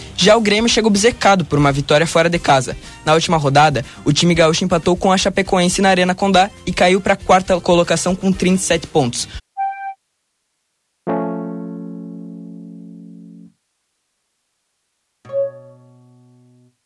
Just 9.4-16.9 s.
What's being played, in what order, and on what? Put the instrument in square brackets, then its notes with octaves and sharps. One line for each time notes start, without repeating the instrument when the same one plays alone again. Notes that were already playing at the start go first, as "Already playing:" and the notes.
[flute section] G5
[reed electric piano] F3 A3 C#4
[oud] B2 C#5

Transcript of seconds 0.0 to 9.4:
Já o Grêmio chegou obcecado por uma vitória fora de casa. Na última rodada, o time gaúcho empatou com a Chapecoense na Arena Condá e caiu para a quarta colocação com 37 pontos.